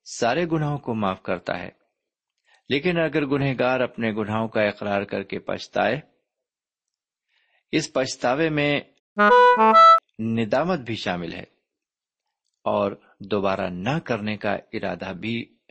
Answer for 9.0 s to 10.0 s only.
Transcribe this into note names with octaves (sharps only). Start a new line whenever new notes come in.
G#3
B4
A3
E5